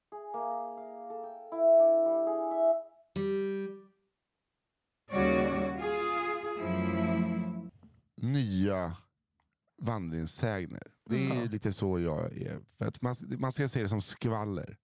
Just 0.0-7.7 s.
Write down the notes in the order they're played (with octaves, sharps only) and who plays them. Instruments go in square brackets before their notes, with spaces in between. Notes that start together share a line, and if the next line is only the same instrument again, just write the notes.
[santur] G#4
A#3
A#5
F5
A4
G5
E4
E4
D4
G3
G#4
E5
[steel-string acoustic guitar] G3
[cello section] D#2 C#3 G3 F#4 C#5 D5
F4 G#4
F#2 F3 A3 E4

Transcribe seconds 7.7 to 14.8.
nya vandringssägner. Det är lite så jag är. För att man, man ska se det som skvaller.